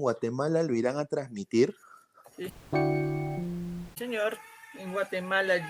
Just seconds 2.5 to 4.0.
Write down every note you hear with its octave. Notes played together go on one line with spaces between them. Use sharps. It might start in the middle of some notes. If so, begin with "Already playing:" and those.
D3 E4 F#4 D5 G5 C#7
F3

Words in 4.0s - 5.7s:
señor. En Guatemala